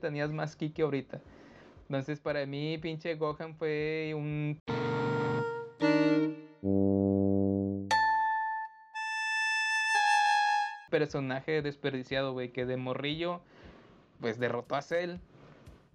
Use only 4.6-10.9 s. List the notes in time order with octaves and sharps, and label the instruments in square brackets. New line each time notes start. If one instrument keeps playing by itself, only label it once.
[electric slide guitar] B2 D3 A3 [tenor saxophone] A#4
[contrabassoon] D#3 [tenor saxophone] D4 [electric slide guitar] A#4
[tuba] G2
[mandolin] A5
[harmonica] A5
[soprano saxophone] G#5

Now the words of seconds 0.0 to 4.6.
tenías más ki que ahorita. Entonces, para mí, pinche Gohan fue un